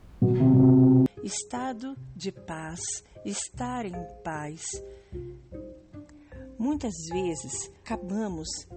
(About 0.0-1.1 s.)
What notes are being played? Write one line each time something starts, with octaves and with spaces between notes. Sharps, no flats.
B2
C3
B2
C3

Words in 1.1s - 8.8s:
estado de paz, estar em paz? Muitas vezes acabamos